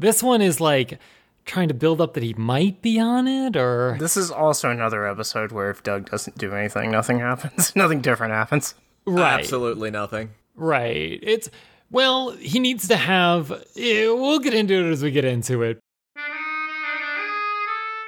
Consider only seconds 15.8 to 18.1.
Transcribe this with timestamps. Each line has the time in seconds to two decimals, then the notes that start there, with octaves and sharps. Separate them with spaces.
16.17 D4
16.29 D4
16.33 D#4
16.67 D#4
16.84 D4
16.93 D#4
17.01 D4
17.17 G#4
17.67 A4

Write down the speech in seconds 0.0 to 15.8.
This one is like trying to build up that he might be on it, or. This is also another episode where if Doug doesn't do anything, nothing happens. nothing different happens. Right. Absolutely nothing. Right. It's well, he needs to have eh, we'll get into it as we get into it,